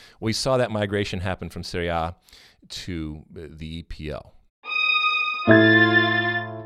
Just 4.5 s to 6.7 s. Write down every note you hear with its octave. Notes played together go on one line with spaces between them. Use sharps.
D#6
A2 F4 E5 G#6 A6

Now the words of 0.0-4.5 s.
We saw that migration happen from Serie A to the EPL.